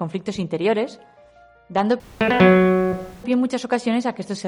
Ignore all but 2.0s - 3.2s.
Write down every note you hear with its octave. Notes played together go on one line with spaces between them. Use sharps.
A3
B3
F#3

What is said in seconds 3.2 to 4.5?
pie en muchas ocasiones a que estos se